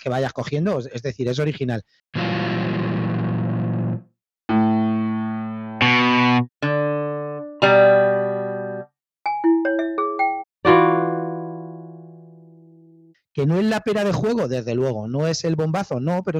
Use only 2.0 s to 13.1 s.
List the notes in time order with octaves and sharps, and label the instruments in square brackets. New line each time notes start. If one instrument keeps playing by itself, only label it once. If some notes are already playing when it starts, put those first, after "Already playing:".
[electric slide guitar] A#2 E3 F#3 G3 F4
[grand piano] A2
[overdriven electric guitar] B2
[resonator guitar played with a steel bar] D3
B2 G3 A#5
[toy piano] G#5
E4
C#5
E5
G#4
G5
[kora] E3 F4 F#4 D5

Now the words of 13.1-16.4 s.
Que no es la pera de juego, desde luego, no es el bombazo, no, pero